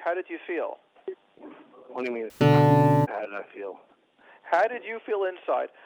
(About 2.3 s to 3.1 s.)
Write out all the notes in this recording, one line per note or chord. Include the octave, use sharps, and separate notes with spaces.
B2 D3
C#4